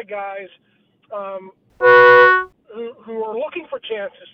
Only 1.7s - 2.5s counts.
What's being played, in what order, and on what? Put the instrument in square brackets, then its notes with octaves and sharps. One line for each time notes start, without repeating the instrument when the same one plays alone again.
[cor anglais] F#4 [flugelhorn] B4